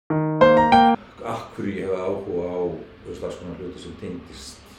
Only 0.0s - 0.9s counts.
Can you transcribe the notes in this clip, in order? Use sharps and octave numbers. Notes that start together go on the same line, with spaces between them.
D#3
A#3 C5
A#5
A#3 G5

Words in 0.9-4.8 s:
akkur ég hefa áhuga á alls konar hluti sem tengdist